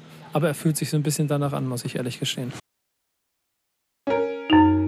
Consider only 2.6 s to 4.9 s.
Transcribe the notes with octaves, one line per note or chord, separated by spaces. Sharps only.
C#4 A#4
F#2 D#4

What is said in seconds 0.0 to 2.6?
Aber er fühlt sich so ein bisschen danach an, muss ich ehrlich gestehen.